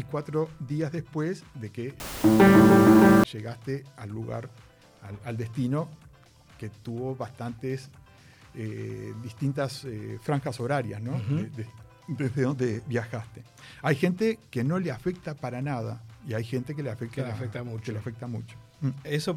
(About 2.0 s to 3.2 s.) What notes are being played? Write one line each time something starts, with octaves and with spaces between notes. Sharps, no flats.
A2
G3
A2
G3
A2
G3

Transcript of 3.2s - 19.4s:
llegaste al lugar, al, al destino que tuvo bastantes eh, distintas eh, franjas horarias, ¿no? Ujú. De- de- desde donde viajaste. Hay gente que no le afecta para nada y hay gente que le afecta, Que le afecta mucho. que le afecta mucho. Mm. Eso